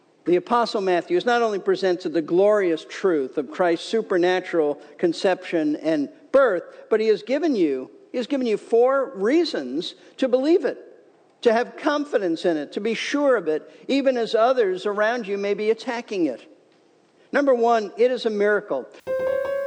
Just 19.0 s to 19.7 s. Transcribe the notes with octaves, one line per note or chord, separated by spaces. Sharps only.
C5
C5
C#5
C5
C#5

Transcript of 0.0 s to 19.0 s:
the Apostle Matthew has not only presented the glorious truth of Christ's supernatural conception and birth, but he has given you, he has given you four reasons to believe it, to have confidence in it, to be sure of it, even as others around you may be attacking it. Number one, it is a miracle.